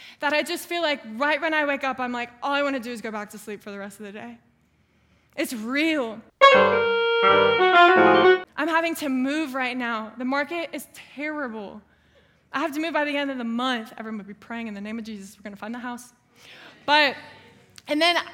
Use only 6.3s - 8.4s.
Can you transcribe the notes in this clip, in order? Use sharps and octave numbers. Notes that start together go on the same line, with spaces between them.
C#5
G2 D3 G3 C5
A#4
G2 D#3 G3
F#4
F4
F#4
A2 F3 G#3
G#4
G4
F#4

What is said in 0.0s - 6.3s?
that I just feel like right when I wake up, I'm like, all I want to do is go back to sleep for the rest of the day. It's real.